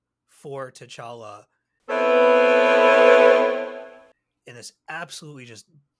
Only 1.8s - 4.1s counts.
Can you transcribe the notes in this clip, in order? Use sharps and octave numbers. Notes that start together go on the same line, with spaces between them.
B3 C4 E4 A4 B4 C#5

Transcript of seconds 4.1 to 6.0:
in this absolutely just